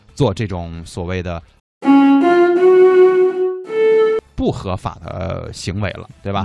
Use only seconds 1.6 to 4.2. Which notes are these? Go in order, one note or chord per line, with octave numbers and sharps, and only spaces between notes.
C#4
F4
F#4
A4